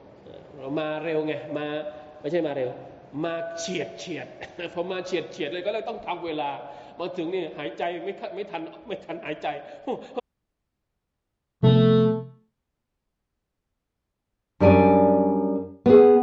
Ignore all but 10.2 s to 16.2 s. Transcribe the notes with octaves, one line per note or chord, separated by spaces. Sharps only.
C3 F3 A3 B3
F#2 G3 D4 D5 G#5
B3 G#4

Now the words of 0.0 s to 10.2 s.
เรามาเร็วไงมาไม่ใช่มาเร็วมาเฉียดเฉียดพอมาเฉียดเฉียดเลยก็เลยต้องทำเวลามาถึงนี่หายใจไม่ไม่ทันไม่ทันหายใจ